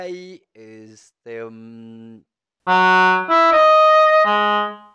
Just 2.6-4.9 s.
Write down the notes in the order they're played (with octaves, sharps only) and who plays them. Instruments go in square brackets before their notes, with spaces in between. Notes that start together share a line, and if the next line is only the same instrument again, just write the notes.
[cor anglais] F#3
E4
D#5
G#3